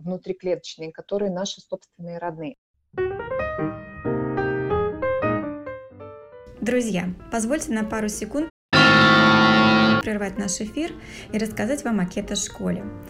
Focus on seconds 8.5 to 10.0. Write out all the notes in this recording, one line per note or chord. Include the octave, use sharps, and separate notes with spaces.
G#1 A2 C#6 F6 A6